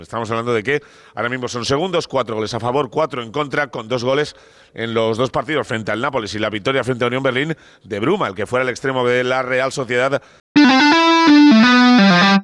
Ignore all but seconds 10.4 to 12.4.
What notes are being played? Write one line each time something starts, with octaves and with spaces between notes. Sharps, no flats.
D4
B3
C4
D4
E4
D4
A3
B3
G3
F3
G3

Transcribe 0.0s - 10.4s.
Estamos hablando de que ahora mismo son segundos, cuatro goles a favor, cuatro en contra, con dos goles en los dos partidos frente al Nápoles y la victoria frente a Unión Berlín de Bruma, el que fuera el extremo de la Real Sociedad,